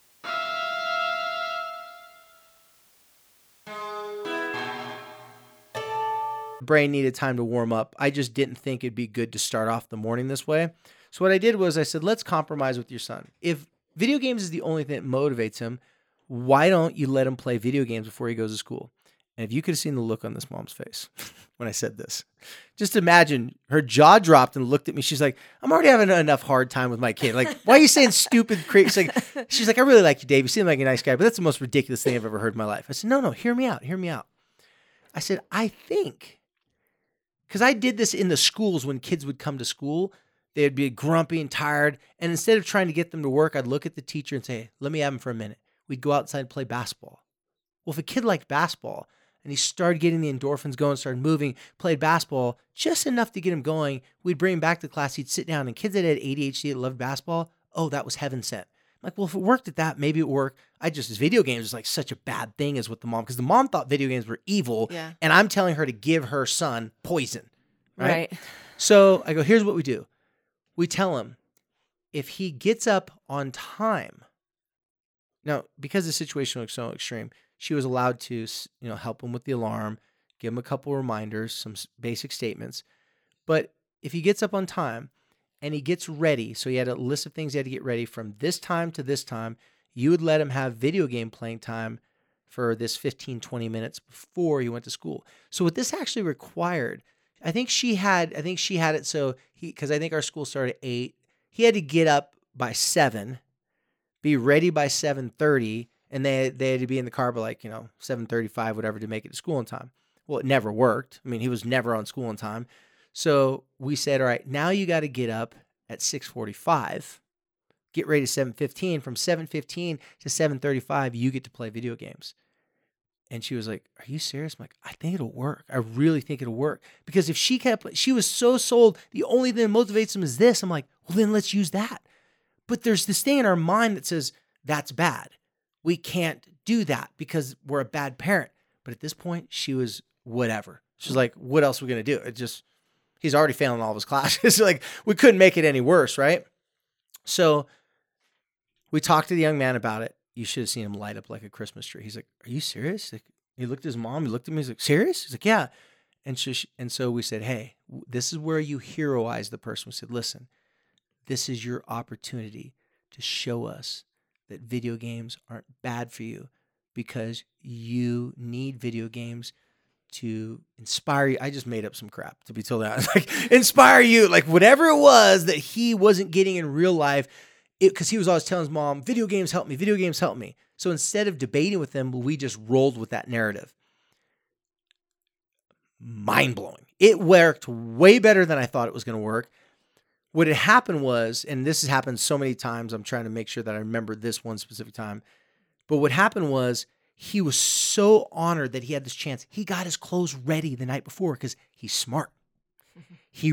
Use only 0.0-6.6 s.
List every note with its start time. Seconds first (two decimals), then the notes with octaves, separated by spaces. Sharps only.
0.24 E5 F5
3.67 G#3
4.25 B3 E4
4.54 A#2
5.75 A4 D5 A5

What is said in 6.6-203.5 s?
brain needed time to warm up. I just didn't think it'd be good to start off the morning this way. So what I did was I said, let's compromise with your son. If video games is the only thing that motivates him, why don't you let him play video games before he goes to school? And if you could have seen the look on this mom's face when I said this, just imagine her jaw dropped and looked at me. She's like, I'm already having enough hard time with my kid. Like, why are you saying stupid, crazy? Like, she's like, I really like you, Dave. You seem like a nice guy, but that's the most ridiculous thing I've ever heard in my life. I said, No, no, hear me out. Hear me out. I said, I think, because I did this in the schools when kids would come to school, they'd be grumpy and tired. And instead of trying to get them to work, I'd look at the teacher and say, Let me have them for a minute. We'd go outside and play basketball. Well, if a kid liked basketball, and he started getting the endorphins going, started moving, played basketball just enough to get him going. We'd bring him back to class. He'd sit down, and kids that had ADHD that loved basketball, oh, that was heaven sent. I'm like, well, if it worked at that, maybe it worked. I just, video games is like such a bad thing as with the mom, because the mom thought video games were evil. Yeah. And I'm telling her to give her son poison. Right? Right. So I go, here's what we do. We tell him if he gets up on time. Now, because the situation was so extreme, she was allowed to, you know, help him with the alarm, give him a couple reminders, some basic statements. But if he gets up on time and he gets ready, so he had a list of things he had to get ready from this time to this time, you would let him have video game playing time for this 15, 20 minutes before he went to school. So what this actually required, I think she had, I think she had it so he, because I think our school started at eight. He had to get up by seven, be ready by 7:30 and they they had to be in the car by like you know 7:35 whatever to make it to school in time. Well, it never worked. I mean, he was never on school in time. So we said, all right, now you got to get up at 6:45. Get ready to 7:15. From 7:15 to 7:35, you get to play video games. And she was like, "Are you serious?" I'm like, "I think it'll work. I really think it'll work because if she kept, she was so sold. The only thing that motivates him is this. I'm like, well, then let's use that. But there's this thing in our mind that says that's bad we can't do that because we're a bad parent. But at this point, she was whatever. She's like, what else are we gonna do? It just he's already failing all of his classes. like we couldn't make it any worse, right? So We talked to the young man about it. You should have seen him light up like a Christmas tree. He's like, "Are you serious?" Like, he looked at his mom. He looked at me. He's like, "Serious?" He's like, "Yeah." And so, she, and so we said, "Hey, this is where you heroize the person." We said, "Listen, this is your opportunity to show us that video games aren't bad for you because you need video games to inspire you. I just made up some crap to be told that. Like inspire you, like whatever it was that he wasn't getting in real life. Because he was always telling his mom, video games help me, video games help me. So instead of debating with them, we just rolled with that narrative. Mind blowing. It worked way better than I thought it was going to work. What had happened was, and this has happened so many times, I'm trying to make sure that I remember this one specific time. But what happened was, he was so honored that he had this chance. He got his clothes ready the night before because he's smart. he